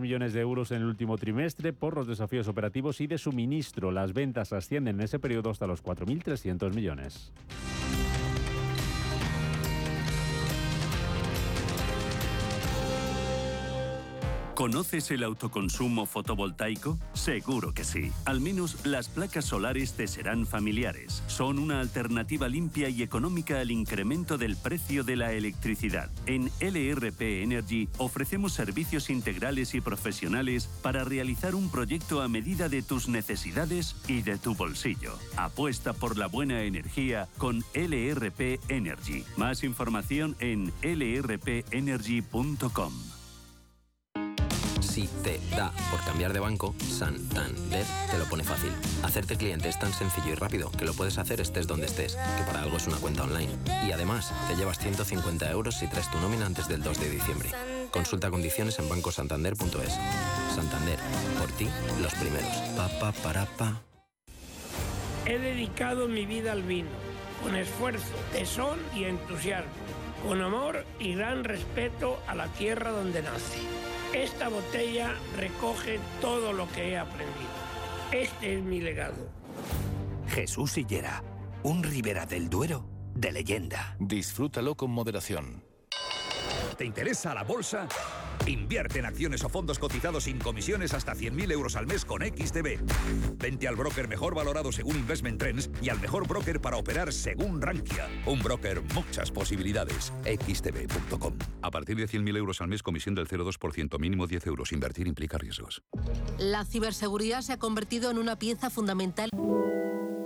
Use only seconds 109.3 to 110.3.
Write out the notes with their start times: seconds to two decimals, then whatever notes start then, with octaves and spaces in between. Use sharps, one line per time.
109.33 G3
109.38 E4
109.44 G#3
109.49 B4